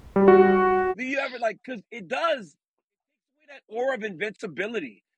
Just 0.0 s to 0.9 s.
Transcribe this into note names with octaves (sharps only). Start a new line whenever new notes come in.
G3
F#4